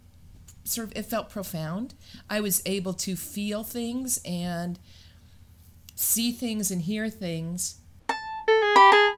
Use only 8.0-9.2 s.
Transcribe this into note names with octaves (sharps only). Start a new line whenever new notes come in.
A5
A4
G#4
G4 B5
G#4 A5